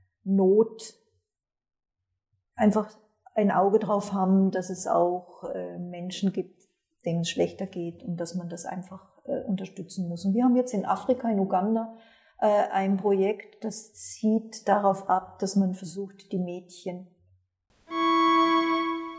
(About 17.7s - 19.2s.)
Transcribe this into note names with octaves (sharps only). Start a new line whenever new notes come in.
E4 C#6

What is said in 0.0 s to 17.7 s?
Not, einfach ein Auge drauf haben, dass es auch äh, Menschen gibt, denen es schlechter geht und dass man das einfach äh, unterstützen muss. Und wir haben jetzt in Afrika, in Uganda, äh, ein Projekt, das zieht darauf ab, dass man versucht, die Mädchen